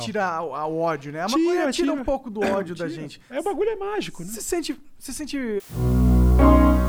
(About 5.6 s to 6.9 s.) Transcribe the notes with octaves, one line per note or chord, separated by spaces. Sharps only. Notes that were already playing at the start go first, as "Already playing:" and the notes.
B1
C#4 D#4 C6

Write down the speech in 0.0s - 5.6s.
Tira o, ódio, né? A Tira, maconha tira, tira. um pouco do ódio da gente. É, o bagulho é mágico, né? Você sente, você sente.